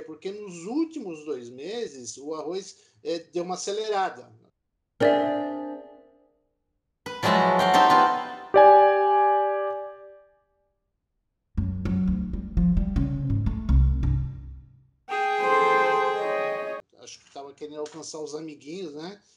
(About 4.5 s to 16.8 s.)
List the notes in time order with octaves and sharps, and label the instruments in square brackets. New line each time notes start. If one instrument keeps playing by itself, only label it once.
[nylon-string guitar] C4 D4 G#4 [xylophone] A#4 D5 E5
[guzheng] B4
F3 F#3 G#3 E4 F#4 A5
F#4 F5 G5
D#4 G4 A4 C5
B3 F4 B4
[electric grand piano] G4 D5 G#5
[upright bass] F#2
F#3
D2
G3
F3
G3
C#3
G#2
A3
C2
G2
[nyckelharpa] G#4 G5
[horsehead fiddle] A4 C5
C#5 D#5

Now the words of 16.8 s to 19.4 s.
Acho que estava querendo alcançar os amiguinhos, né?